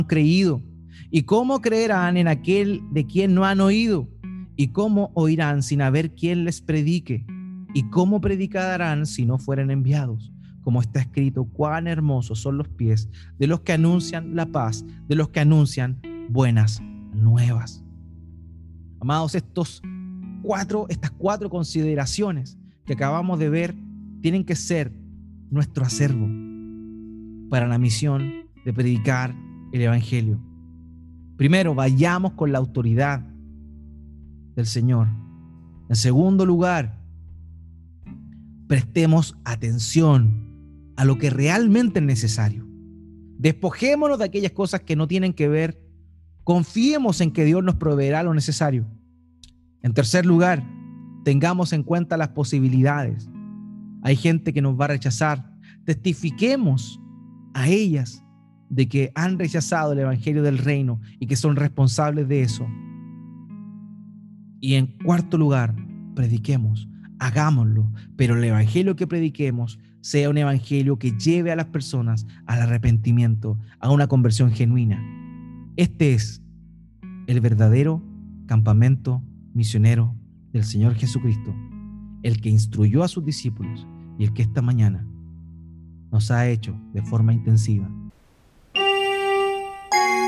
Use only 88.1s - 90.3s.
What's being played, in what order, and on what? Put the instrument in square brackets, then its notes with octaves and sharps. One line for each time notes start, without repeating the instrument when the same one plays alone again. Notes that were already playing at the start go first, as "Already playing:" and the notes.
[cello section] G4 [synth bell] F7
[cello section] A#3 F#4 [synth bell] G#5 C7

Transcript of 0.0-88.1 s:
creído? ¿Y cómo creerán en aquel de quien no han oído? ¿Y cómo oirán sin haber quien les predique? ¿Y cómo predicarán si no fueren enviados? Como está escrito, cuán hermosos son los pies de los que anuncian la paz, de los que anuncian buenas nuevas. Amados, estos cuatro, estas cuatro consideraciones que acabamos de ver tienen que ser nuestro acervo para la misión de predicar el Evangelio. Primero, vayamos con la autoridad del Señor. En segundo lugar, prestemos atención a lo que realmente es necesario. Despojémonos de aquellas cosas que no tienen que ver. Confiemos en que Dios nos proveerá lo necesario. En tercer lugar, tengamos en cuenta las posibilidades. Hay gente que nos va a rechazar. Testifiquemos a ellas de que han rechazado el Evangelio del Reino y que son responsables de eso. Y en cuarto lugar, prediquemos, hagámoslo, pero el Evangelio que prediquemos sea un Evangelio que lleve a las personas al arrepentimiento, a una conversión genuina. Este es el verdadero campamento misionero del Señor Jesucristo, el que instruyó a sus discípulos y el que esta mañana nos ha hecho de forma intensiva